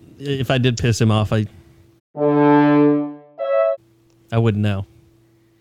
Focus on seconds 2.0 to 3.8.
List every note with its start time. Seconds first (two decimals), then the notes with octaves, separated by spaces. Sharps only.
2.16 D3
3.39 C#5 E5